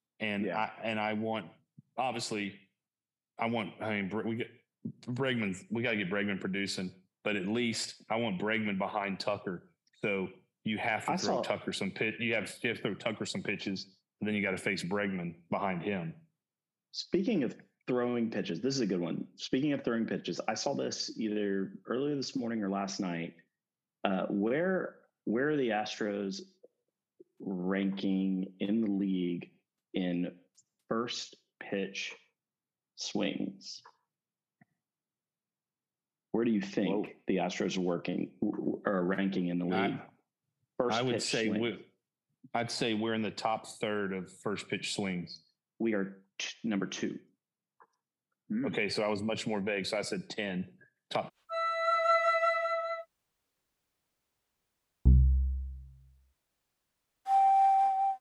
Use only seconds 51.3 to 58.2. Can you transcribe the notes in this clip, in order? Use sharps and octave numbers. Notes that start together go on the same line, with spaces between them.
E5 E6
C2
G5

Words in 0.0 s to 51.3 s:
and Yeah. I and I want obviously, I want. I mean, we get Bregman's. We got to get Bregman producing, but at least I want Bregman behind Tucker. So you have to I throw saw- Tucker some pit. You have, you have to throw Tucker some pitches, and then you got to face Bregman behind him. Speaking of throwing pitches, this is a good one. Speaking of throwing pitches, I saw this either earlier this morning or last night. Uh, where where are the Astros ranking in the league in first pitch swings? Where do you think Whoa. the Astros are working or ranking in the league? First I would pitch say we, I'd say we're in the top third of first pitch swings. we are t- number two. Hmm. Okay, so I was much more vague. So I said ten, top